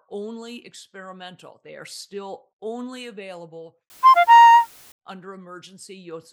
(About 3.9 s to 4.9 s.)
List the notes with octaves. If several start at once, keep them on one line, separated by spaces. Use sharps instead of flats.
C6
F5
A#5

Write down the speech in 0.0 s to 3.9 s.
only experimental, they are still only available